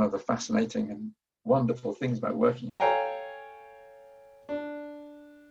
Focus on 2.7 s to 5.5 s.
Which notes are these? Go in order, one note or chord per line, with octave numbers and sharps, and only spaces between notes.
A4 C#5 F5 G5 G#5 A#5
D4